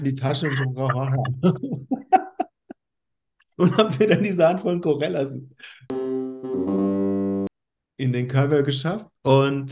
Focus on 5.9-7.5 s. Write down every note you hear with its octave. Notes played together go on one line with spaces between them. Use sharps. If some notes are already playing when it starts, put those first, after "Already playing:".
Already playing: C3
C3
F#2
G2
G2